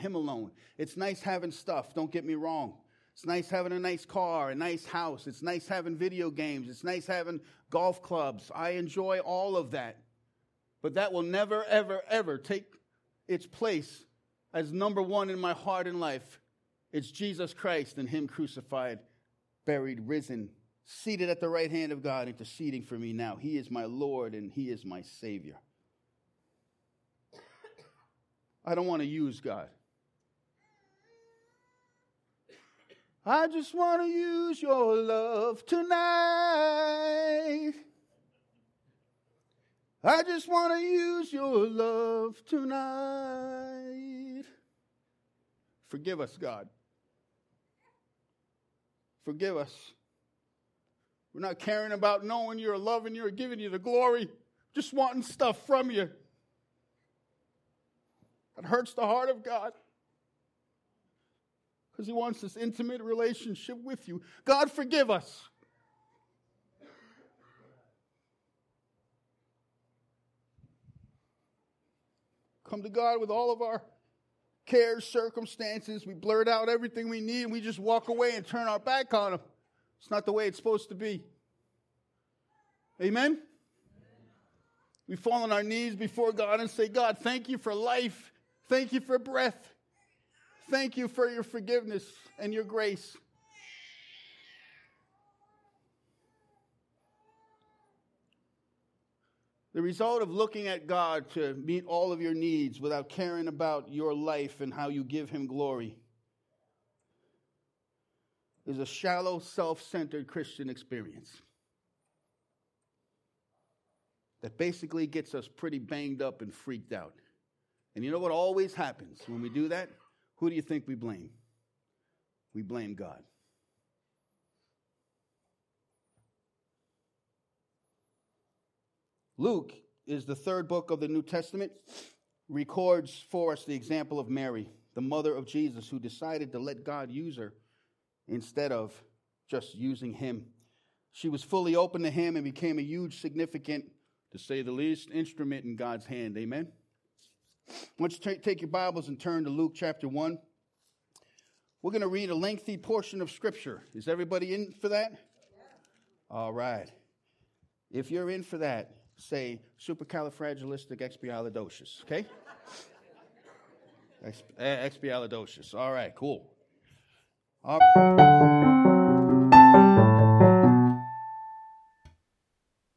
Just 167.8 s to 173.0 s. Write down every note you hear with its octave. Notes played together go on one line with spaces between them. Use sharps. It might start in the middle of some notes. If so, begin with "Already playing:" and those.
Already playing: F#5
F#3
D3 F#5
D3
C4
F#3
C3
C3
C4 A5
G3
A2
A2
F#3
B2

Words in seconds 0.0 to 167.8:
Him alone. It's nice having stuff, don't get me wrong. It's nice having a nice car, a nice house. It's nice having video games. It's nice having golf clubs. I enjoy all of that. But that will never, ever, ever take its place as number one in my heart and life. It's Jesus Christ and Him crucified, buried, risen, seated at the right hand of God, interceding for me now. He is my Lord and He is my Savior. I don't want to use God. I just want to use your love tonight. I just want to use your love tonight. Forgive us, God. Forgive us. We're not caring about knowing you're loving you or giving you the glory, just wanting stuff from you. It hurts the heart of God because He wants this intimate relationship with you. God, forgive us. Come to God with all of our cares, circumstances. We blurt out everything we need and we just walk away and turn our back on Him. It's not the way it's supposed to be. Amen? We fall on our knees before God and say, God, thank you for life. Thank you for breath. Thank you for your forgiveness and your grace. The result of looking at God to meet all of your needs without caring about your life and how you give Him glory is a shallow, self centered Christian experience that basically gets us pretty banged up and freaked out. And you know what always happens when we do that? Who do you think we blame? We blame God. Luke is the third book of the New Testament, records for us the example of Mary, the mother of Jesus, who decided to let God use her instead of just using him. She was fully open to him and became a huge, significant, to say the least, instrument in God's hand. Amen. I want you to take your Bibles and turn to Luke chapter 1. We're going to read a lengthy portion of Scripture. Is everybody in for that? Yeah. All right. If you're in for that, say supercalifragilisticexpialidocious, okay? Expialidocious. All right, cool. All